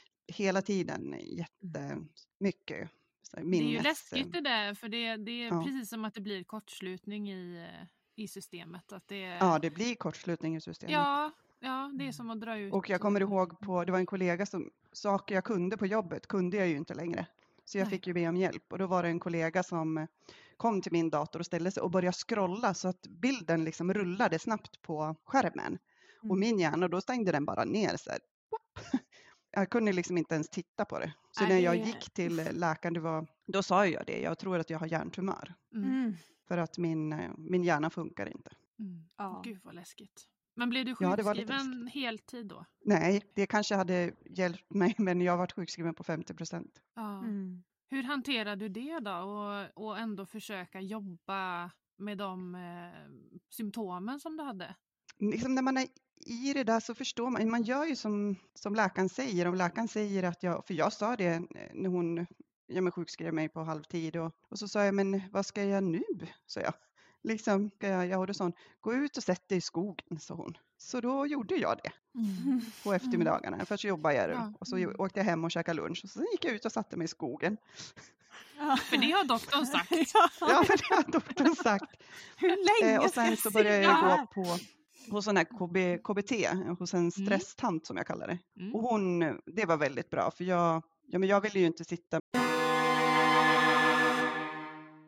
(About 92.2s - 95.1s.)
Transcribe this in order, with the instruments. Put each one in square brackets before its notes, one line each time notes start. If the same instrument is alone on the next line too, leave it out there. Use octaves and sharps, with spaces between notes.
[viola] D#3 [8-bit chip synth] B3 [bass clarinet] G4 [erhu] C6